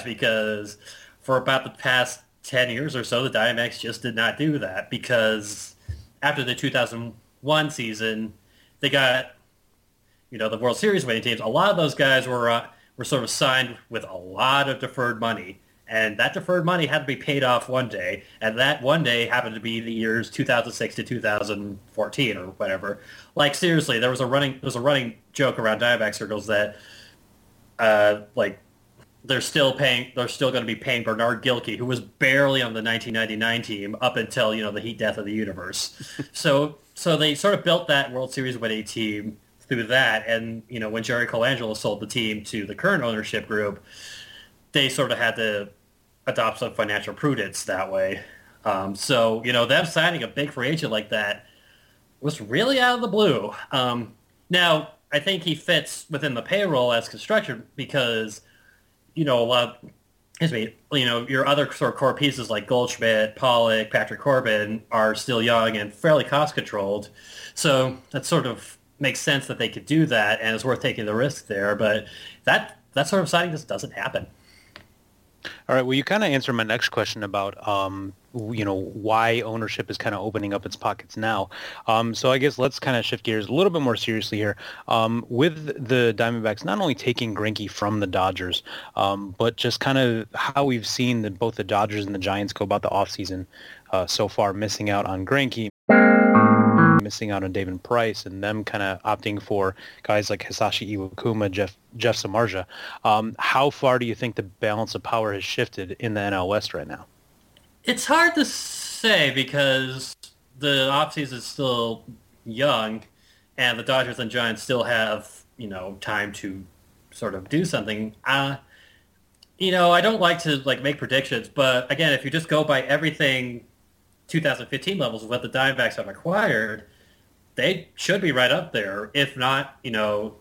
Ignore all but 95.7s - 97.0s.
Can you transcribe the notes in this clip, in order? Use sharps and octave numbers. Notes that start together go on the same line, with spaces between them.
G#3 A#3 C4
A2
E3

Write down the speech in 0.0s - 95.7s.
because for about the past 10 years or so, the Diamondbacks just did not do that because after the 2001 season, they got, you know, the World Series winning teams. A lot of those guys were, uh, were sort of signed with a lot of deferred money and that deferred money had to be paid off one day, and that one day happened to be the years 2006 to 2014 or whatever. Like seriously, there was a running there was a running joke around Diamondback circles that, uh, like, they're still paying they're still going to be paying Bernard Gilkey, who was barely on the 1999 team up until you know the heat death of the universe. so so they sort of built that World Series winning team through that, and you know when Jerry Colangelo sold the team to the current ownership group they sort of had to adopt some financial prudence that way. Um, so, you know, them signing a big free agent like that was really out of the blue. Um, now, I think he fits within the payroll as construction because, you know, a lot of, excuse me, you know, your other sort of core pieces like Goldschmidt, Pollock, Patrick Corbin are still young and fairly cost controlled. So that sort of makes sense that they could do that and it's worth taking the risk there. But that, that sort of signing just doesn't happen. All right. Well, you kind of answered my next question about, um, you know, why ownership is kind of opening up its pockets now. Um, so I guess let's kind of shift gears a little bit more seriously here. Um, with the Diamondbacks not only taking Greinke from the Dodgers, um, but just kind of how we've seen that both the Dodgers and the Giants go about the offseason uh, so far, missing out on Greinke,